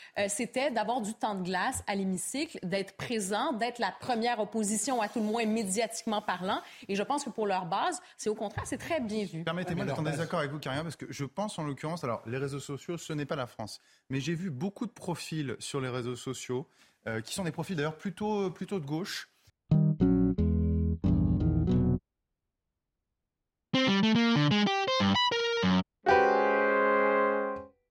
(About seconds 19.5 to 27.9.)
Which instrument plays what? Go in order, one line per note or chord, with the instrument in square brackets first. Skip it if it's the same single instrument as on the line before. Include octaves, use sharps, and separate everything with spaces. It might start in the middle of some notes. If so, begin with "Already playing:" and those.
[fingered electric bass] D#3 G3
A#1 F#3 C#4
E2 G#3
A#1 E2 G2
A#1 E2 D#3
F1 B2 F#3
[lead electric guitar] C4
G3
A3
A#3
D3
G#3
G4
C5
G2
B5
A#4
F#2
[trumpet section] G#3 C#4 C5 [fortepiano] F#4 G4 B4